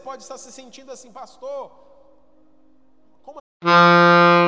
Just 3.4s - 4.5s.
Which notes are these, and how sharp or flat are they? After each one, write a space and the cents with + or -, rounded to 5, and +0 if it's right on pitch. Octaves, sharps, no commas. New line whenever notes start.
F3 -15